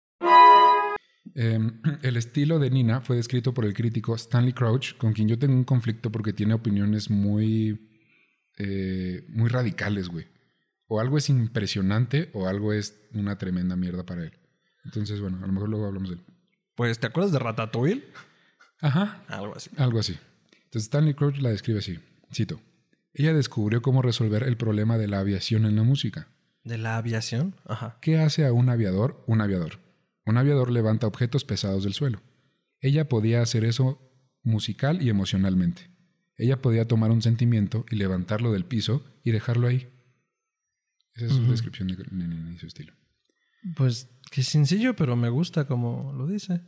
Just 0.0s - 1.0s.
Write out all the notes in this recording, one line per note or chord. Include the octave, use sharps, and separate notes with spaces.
F4 G#4 D#5 B5
G#4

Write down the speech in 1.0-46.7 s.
Eh, el estilo de Nina fue descrito por el crítico Stanley Crouch, con quien yo tengo un conflicto porque tiene opiniones muy, eh, muy radicales, güey. O algo es impresionante o algo es una tremenda mierda para él. Entonces, bueno, a lo mejor luego hablamos de él. Pues, ¿te acuerdas de Ratatouille? Ajá, Algo así. algo así. Entonces Stanley Crouch la describe así. Cito. Ella descubrió cómo resolver el problema de la aviación en la música. ¿De la aviación? Ajá. ¿Qué hace a un aviador un aviador? Un aviador levanta objetos pesados del suelo. Ella podía hacer eso musical y emocionalmente. Ella podía tomar un sentimiento y levantarlo del piso y dejarlo ahí. Esa es su descripción de su estilo. Pues, qué sencillo, pero me gusta como lo dice.